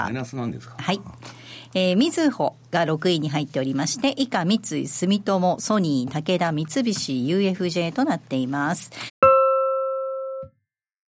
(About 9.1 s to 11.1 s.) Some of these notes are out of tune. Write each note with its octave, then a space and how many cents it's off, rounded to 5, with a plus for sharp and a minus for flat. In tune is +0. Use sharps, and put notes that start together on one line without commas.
C5 +30 E6 +15